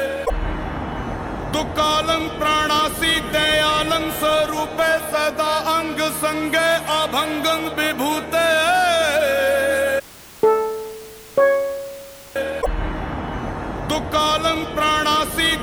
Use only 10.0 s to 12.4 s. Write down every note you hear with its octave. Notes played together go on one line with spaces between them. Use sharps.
A4
C#5